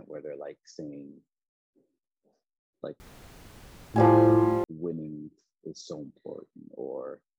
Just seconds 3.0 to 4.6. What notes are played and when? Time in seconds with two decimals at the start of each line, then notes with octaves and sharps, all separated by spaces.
3.96 A2 F3 G3 G#5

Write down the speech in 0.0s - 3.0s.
where they're like saying like